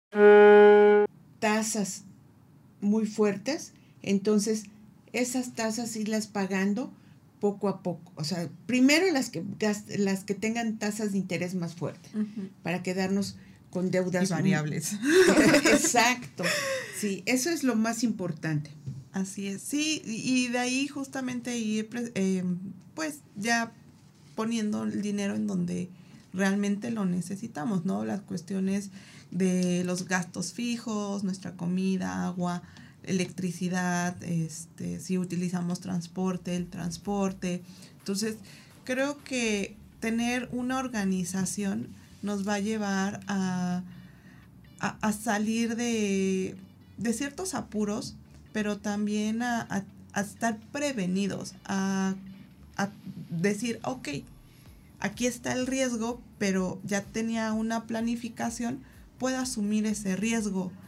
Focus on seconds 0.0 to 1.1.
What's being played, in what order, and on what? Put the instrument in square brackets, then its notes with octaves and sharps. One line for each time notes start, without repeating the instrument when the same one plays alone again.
[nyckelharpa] G#3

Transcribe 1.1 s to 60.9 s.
tasas muy fuertes, entonces esas tasas irlas pagando poco a poco. O sea, primero las que, las que tengan tasas de interés más fuertes, para quedarnos con deudas variables. Exacto. Sí, eso es lo más importante. Así es, sí, y de ahí justamente ir, eh, pues ya poniendo el dinero en donde realmente lo necesitamos, ¿no? Las cuestiones de los gastos fijos, nuestra comida, agua, electricidad, este, si utilizamos transporte, el transporte. Entonces, creo que tener una organización nos va a llevar a, a, salir de, de, ciertos apuros, pero también a, a estar prevenidos, a, decir, ok, aquí está el riesgo, pero ya tenía una planificación, puedo asumir ese riesgo